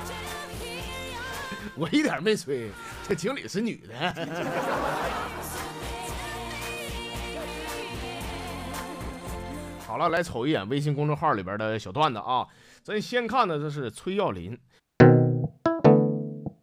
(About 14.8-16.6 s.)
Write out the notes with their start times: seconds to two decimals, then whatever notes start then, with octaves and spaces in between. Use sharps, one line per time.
15.00 B2 D#3 C4
15.66 E4
15.84 D3 E3 A3 B3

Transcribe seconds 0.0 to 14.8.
我一点没吹，这经理是女的。好了，来瞅一眼微信公众号里边的小段子啊。咱先看的这是崔耀林